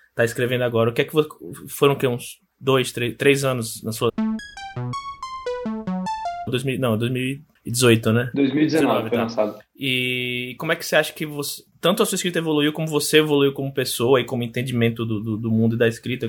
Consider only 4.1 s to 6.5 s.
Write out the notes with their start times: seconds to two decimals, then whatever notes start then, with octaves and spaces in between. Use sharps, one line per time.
4.18 A3
4.39 G#6
4.57 G5
4.76 B2
4.93 C#6
5.23 C6
5.46 B4
5.66 A3
5.87 F#3
6.06 A5
6.25 F5